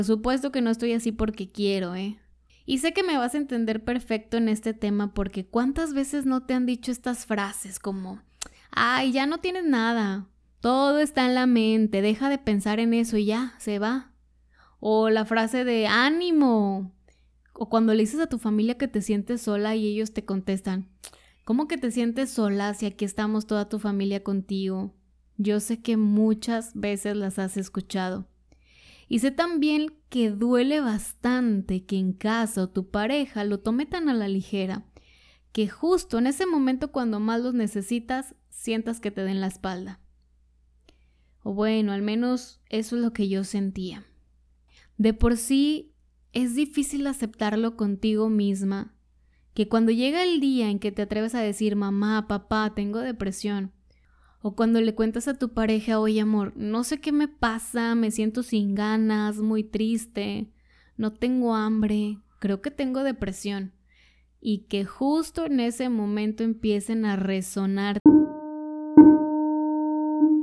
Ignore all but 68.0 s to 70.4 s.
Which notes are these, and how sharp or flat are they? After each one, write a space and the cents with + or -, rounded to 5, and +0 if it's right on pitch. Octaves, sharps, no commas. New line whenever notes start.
D#4 -35
D#4 -30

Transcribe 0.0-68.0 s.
supuesto que no estoy así porque quiero, ¿eh? Y sé que me vas a entender perfecto en este tema porque cuántas veces no te han dicho estas frases como ay, ya no tienes nada, todo está en la mente, deja de pensar en eso y ya, se va. O la frase de ánimo. O cuando le dices a tu familia que te sientes sola y ellos te contestan, ¿cómo que te sientes sola si aquí estamos toda tu familia contigo? Yo sé que muchas veces las has escuchado. Y sé también que duele bastante que en casa o tu pareja lo tome tan a la ligera que justo en ese momento cuando más los necesitas sientas que te den la espalda. O bueno, al menos eso es lo que yo sentía. De por sí es difícil aceptarlo contigo misma, que cuando llega el día en que te atreves a decir mamá, papá, tengo depresión, o cuando le cuentas a tu pareja, oye amor, no sé qué me pasa, me siento sin ganas, muy triste, no tengo hambre, creo que tengo depresión y que justo en ese momento empiecen a resonar